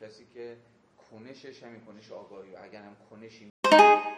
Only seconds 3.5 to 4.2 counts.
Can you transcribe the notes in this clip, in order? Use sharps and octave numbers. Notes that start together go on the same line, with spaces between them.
C5
D#4
G#4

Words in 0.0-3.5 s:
کسی که کنشش همین کنش آگاهی و اگر هم کنشی